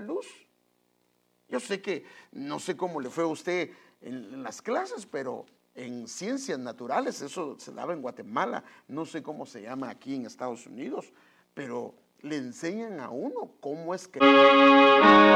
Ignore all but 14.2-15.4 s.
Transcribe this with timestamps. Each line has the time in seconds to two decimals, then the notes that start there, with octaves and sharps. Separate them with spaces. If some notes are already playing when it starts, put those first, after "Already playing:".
Already playing: C#4 G#4 C#5
15.01 G#3 D#4 F#4 C#5